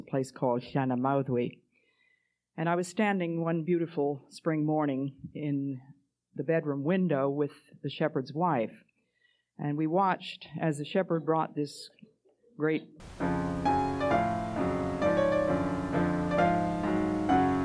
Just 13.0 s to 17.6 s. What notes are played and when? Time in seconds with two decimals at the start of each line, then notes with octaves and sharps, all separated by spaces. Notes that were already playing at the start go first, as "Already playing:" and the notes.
13.20 F2 C#3 F3
13.65 F#2 C#3 F#3 G#5
14.00 D5
14.11 A2 F3 F5
14.56 F2 C#3 F#3
15.02 G#2 F3 D5
15.17 C#5
15.32 D5
15.47 F#2 D3 F3
15.93 F2 D3 F3
16.31 D5
16.38 G#2 F3 F5
16.83 G#2 F#3
17.29 F#2 C#3 F#3 F#5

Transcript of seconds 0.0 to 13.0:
a place called Llanymawddwy. And I was standing one beautiful spring morning in the bedroom window with the shepherd's wife. And we watched as the shepherd brought this great,